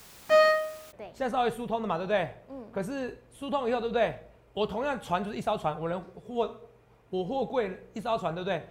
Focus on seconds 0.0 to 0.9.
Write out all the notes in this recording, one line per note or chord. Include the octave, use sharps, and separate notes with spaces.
D#5